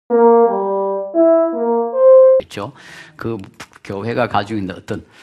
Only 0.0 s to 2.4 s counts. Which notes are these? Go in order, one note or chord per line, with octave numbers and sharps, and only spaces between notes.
A#3
G3
E4
A#3
C5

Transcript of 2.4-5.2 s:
있죠. 그 교회가 가지고 있는 어떤